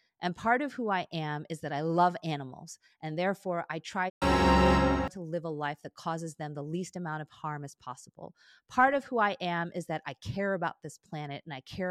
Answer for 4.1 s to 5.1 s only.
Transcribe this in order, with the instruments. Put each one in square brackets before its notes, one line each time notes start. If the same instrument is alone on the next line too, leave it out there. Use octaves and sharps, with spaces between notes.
[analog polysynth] C#2 F#2 C4 C#4 A#5 E6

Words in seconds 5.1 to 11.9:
to live a life that causes them the least amount of harm as possible. Part of who I am is that I care about this planet and I care